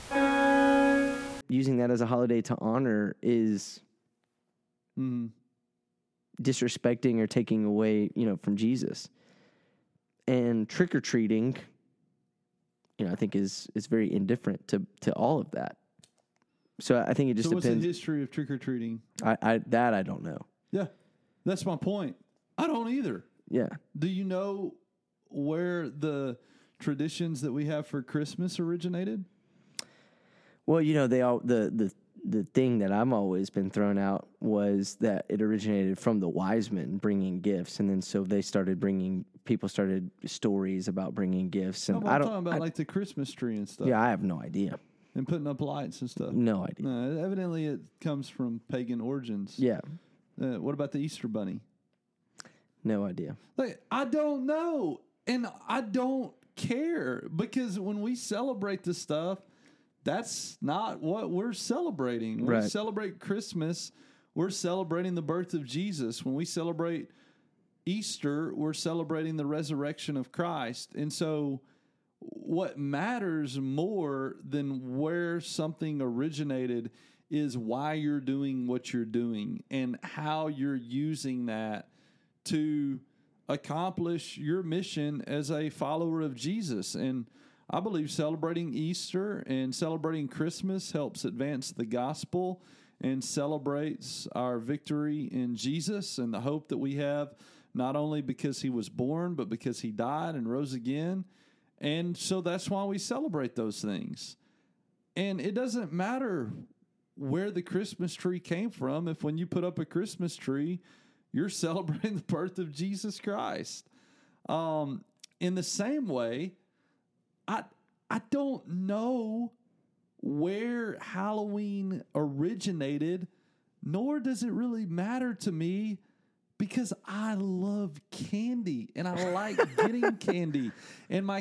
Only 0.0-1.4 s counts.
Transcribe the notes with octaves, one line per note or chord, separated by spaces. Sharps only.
B3 C#4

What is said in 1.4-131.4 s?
using that as a holiday to honor is disrespecting or taking away you know from Jesus and trick or treating you know I think is is very indifferent to to all of that so I think it just So what's the depends history of trick or treating? I, I that I don't know Yeah. That's my point. I don't either. yeah Do you know where the traditions that we have for Christmas originated? Well, you know, they all the the the thing that I've always been thrown out was that it originated from the wise men bringing gifts, and then so they started bringing people started stories about bringing gifts, and No, I I'm don't. talking about I- like the Christmas tree and stuff. yeah, I have no idea. And putting up lights and stuff. No idea. No, evidently it comes from pagan origins. Yeah, Uh, what about the Easter bunny? no idea. Like, I don't know. And I don't care because when we celebrate this stuff, that's not what we're celebrating. When we celebrate Christmas, we're celebrating the birth of Jesus. When we celebrate Easter, we're celebrating the resurrection of Christ. And so, what matters more than where something originated is why you're doing what you're doing and how you're using that to accomplish your mission as a follower of Jesus. And I believe celebrating Easter and celebrating Christmas helps advance the gospel and celebrates our victory in Jesus and the hope that we have, not only because he was born, but because he died and rose again. And so that's why we celebrate those things. And it doesn't matter where the Christmas tree came from if when you put up a Christmas tree, you're celebrating the birth of Jesus Christ. Um, in the same way, I I don't know where Halloween originated, nor does it really matter to me because I love candy and I like getting candy. And my